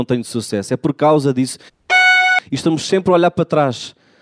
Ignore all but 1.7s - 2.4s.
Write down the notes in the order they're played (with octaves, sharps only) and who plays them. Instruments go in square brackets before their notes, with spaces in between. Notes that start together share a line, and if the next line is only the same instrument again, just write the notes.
[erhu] F#5